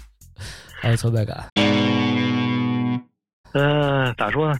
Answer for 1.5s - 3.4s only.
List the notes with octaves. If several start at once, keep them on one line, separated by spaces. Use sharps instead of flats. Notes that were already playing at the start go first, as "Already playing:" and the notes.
G#2 B2 D5